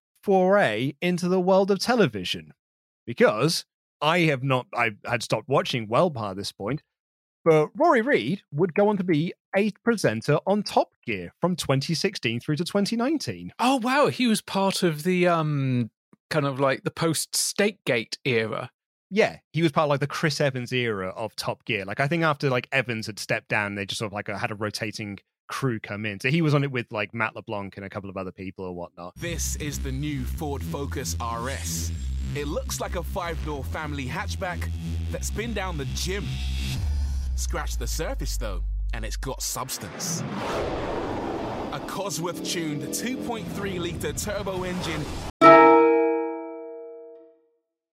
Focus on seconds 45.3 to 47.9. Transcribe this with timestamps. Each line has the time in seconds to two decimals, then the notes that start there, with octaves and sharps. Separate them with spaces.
45.41 E4 A#4 G#5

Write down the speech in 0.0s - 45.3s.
foray into the world of television. Because I have not, I had stopped watching well by this point, but Rory Reid would go on to be a presenter on Top Gear from 2016 through to 2019. Oh wow, he was part of the um kind of like the post Steakgate era. Yeah, he was part of like the Chris Evans era of Top Gear. Like I think after like Evans had stepped down, they just sort of like had a rotating crew come in. So he was on it with like Matt LeBlanc and a couple of other people or whatnot. This is the new Ford Focus RS. It looks like a five-door family hatchback that's been down the gym. Scratch the surface though, and it's got substance. A Cosworth-tuned 2.3-litre turbo engine